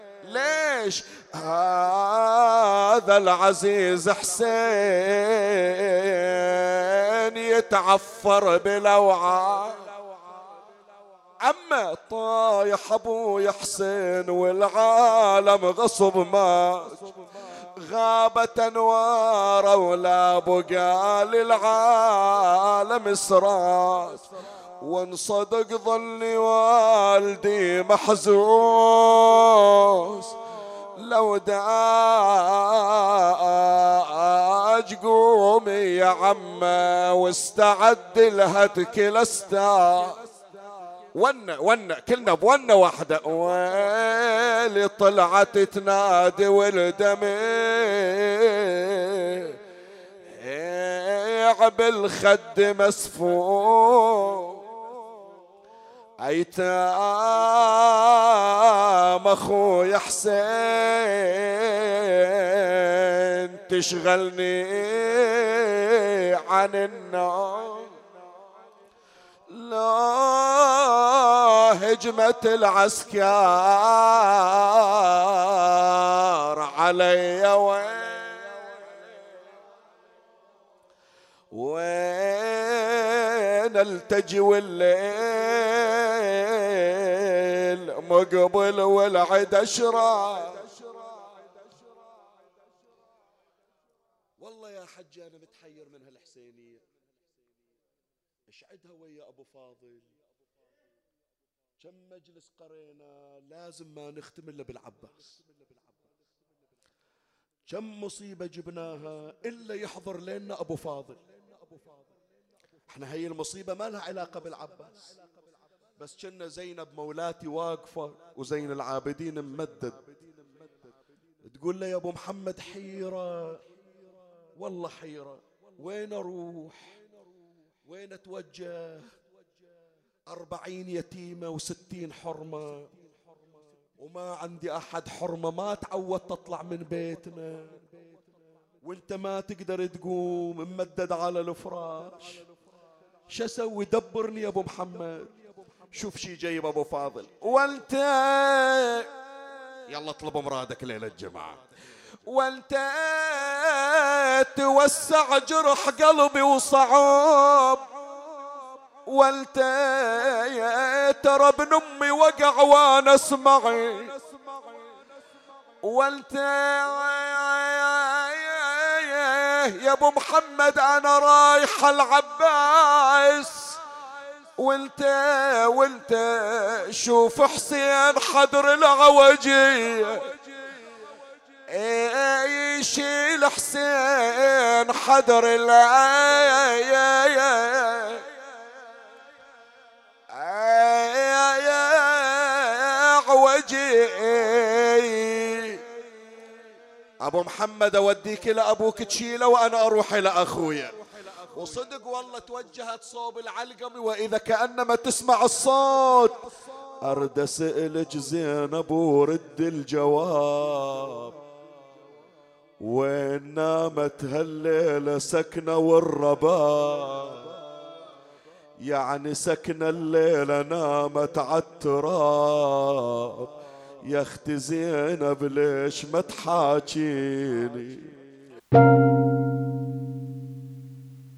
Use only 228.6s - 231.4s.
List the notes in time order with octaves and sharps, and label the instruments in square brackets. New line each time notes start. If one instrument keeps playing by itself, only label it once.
[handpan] C3 C#4 A#4 F5